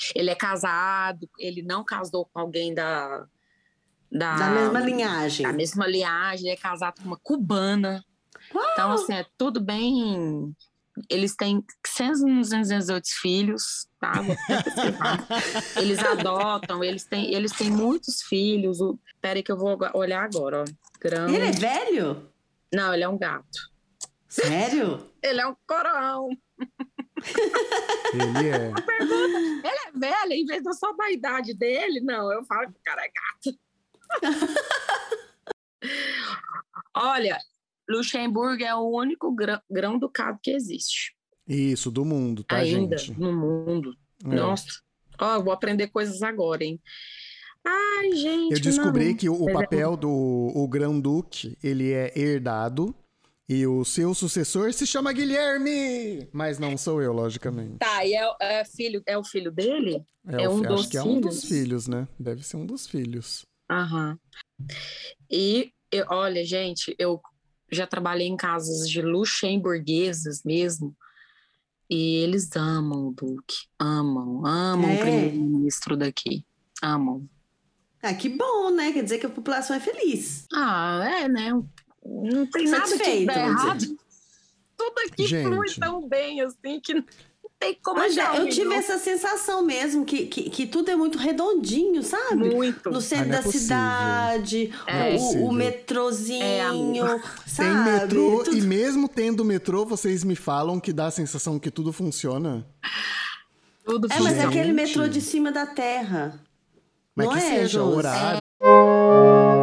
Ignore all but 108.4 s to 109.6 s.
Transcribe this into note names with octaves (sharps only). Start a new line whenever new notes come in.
G#3 C5
C#5
C#3 D5
D5
C#5
C#5